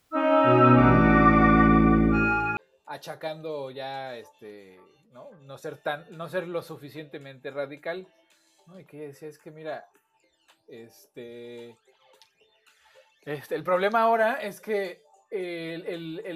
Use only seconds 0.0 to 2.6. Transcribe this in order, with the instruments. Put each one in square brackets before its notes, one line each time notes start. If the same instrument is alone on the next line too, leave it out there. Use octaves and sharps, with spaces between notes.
[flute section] C#4 D#4 E6
[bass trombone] B2
[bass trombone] A1 [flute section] D4 F#4 D6
[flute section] G#5 F6